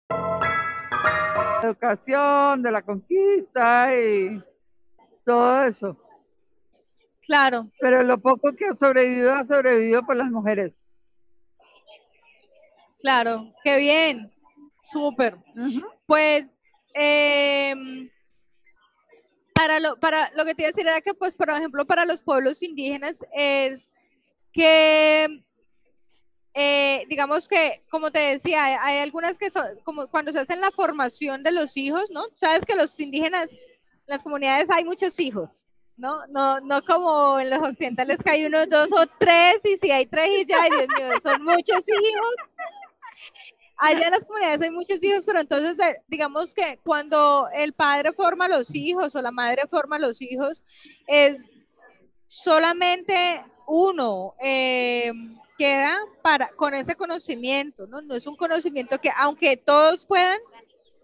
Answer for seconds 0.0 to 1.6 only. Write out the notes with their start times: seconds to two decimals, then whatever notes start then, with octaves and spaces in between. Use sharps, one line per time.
0.10 F1 E5 C6
0.41 E6 G#6 B6 C#7
0.92 D6 D#6 G6 G#6
1.04 D#5 D6 F6 A6 A#6 C7
1.35 D#5 E5 C6 C#6 E6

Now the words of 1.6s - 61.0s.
educación, de la conquista y todo eso. claro, Pero lo poco que ha sobrevivido, ha sobrevivido por las mujeres. claro, qué bien, súper. Pues, eh, para lo, para lo que te iba a decir era que, pues, por ejemplo, para los pueblos indígenas es que, eh, digamos que, como te decía, hay, algunas que son, como cuando se hace la formación de los hijos, ¿no? Sabes que los indígenas, en las comunidades hay muchos hijos, ¿no? No, no como en los occidentales que hay uno, dos o tres, y si hay tres y ya, Dios mío, son muchos hijos. Allá en las comunidades hay muchos hijos, pero entonces digamos que cuando el padre forma a los hijos o la madre forma a los hijos, es solamente uno eh, queda para con ese conocimiento, ¿no? No es un conocimiento que aunque todos puedan,